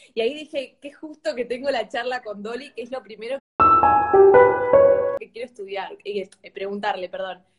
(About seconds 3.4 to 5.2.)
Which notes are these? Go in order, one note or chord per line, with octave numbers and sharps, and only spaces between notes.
E6
G#5
G4
B4
C#5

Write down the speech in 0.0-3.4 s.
Y ahí dije, qué justo que tengo la charla con Dolly, que es lo primero